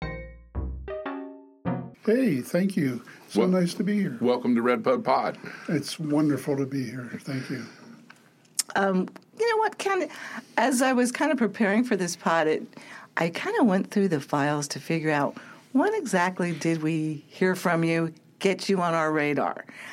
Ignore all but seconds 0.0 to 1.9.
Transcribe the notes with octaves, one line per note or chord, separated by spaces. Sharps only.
A#1 D#3 C5 A#6 C#7
C2 F#2
G4 D#5
C#4 F#4 G4 D#5 A5
F#2 C3 F3 F#3 A#3 B3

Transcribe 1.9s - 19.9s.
Hey, thank you. So Well- nice to be here. Welcome to Red Pub Pod. It's wonderful to be here. Thank you. Um, you know what, Ken? As I was kind of preparing for this pod, it, I kind of went through the files to figure out when exactly did we hear from you, get you on our radar.